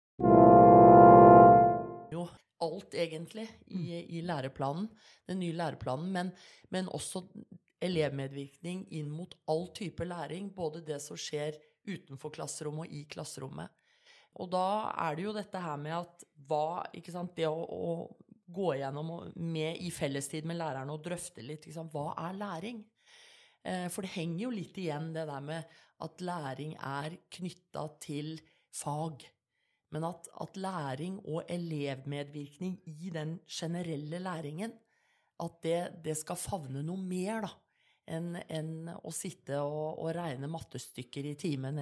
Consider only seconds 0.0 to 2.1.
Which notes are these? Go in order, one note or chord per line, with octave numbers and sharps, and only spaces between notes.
C2 A#2 E3 A3 F4